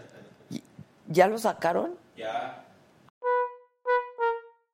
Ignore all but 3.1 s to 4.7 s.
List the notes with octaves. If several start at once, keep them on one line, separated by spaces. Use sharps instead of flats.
B4
B4
A#4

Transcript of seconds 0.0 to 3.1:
¿Ya lo sacaron? Ya.